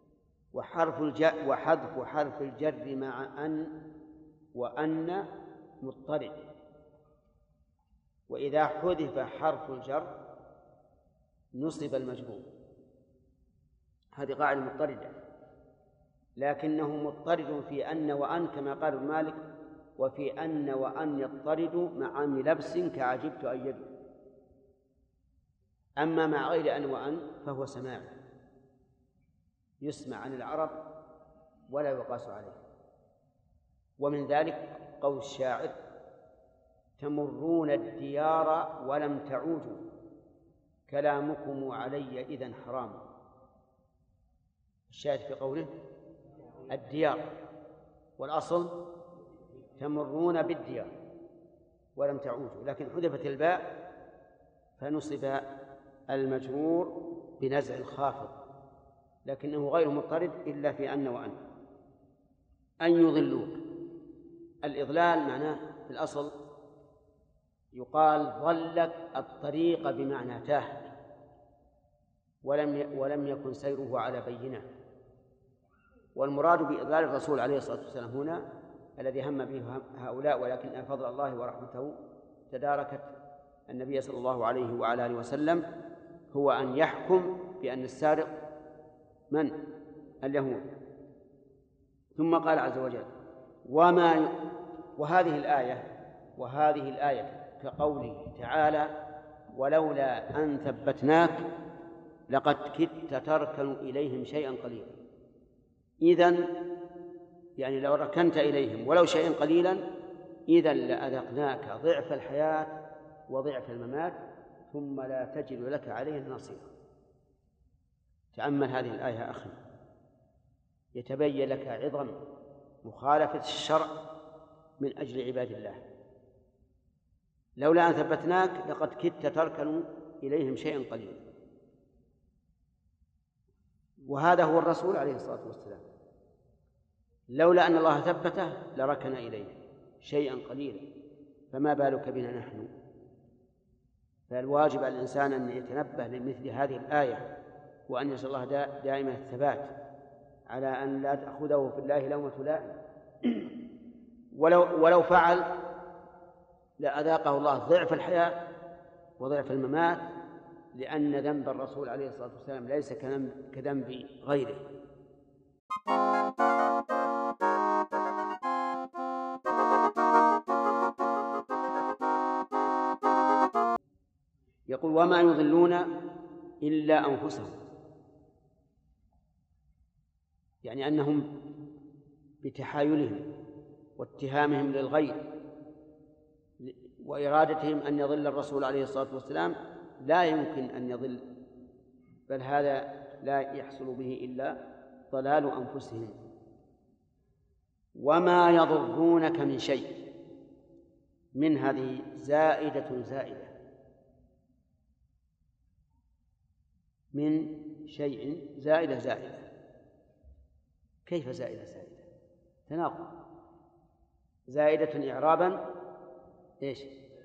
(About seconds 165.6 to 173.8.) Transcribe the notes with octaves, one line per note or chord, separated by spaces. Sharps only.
C6 D#6
G#3 C4 F4 A#5 C#6
F5 G#5
A#3 C#4 F4 F#5
F5
D#5 F#5
A#3 C#4 F4 C5 D#5
G#3 D#4 F#4 A#4 C#5
G#3 D#4 F#4 A#4 C#5
C#5 F5
D#5 F#5
F#5 A#5
C4 F4 G#5 C6
C4 F4
A#3 D#4 F#4 C5 D#5
G#4 C5
G#4 C5
G#4
A#3 D#4 F#4 A#4
F#4 A#4
G#4
A#3 C#4 F4 F#4
G#4
F#4 A#4
A#3 C#4 F4 F#4
G#4
G#4
C4 D#4 F#4 G#4 C5
C5 D#5
A#4 C#5
G#4 C5
C4 D#4 F#4 A#4
C4 D#4 F#4 G#4
C4 D#4 F#4 G#4
F#4
G#4
F#4
A#3 F4 G#4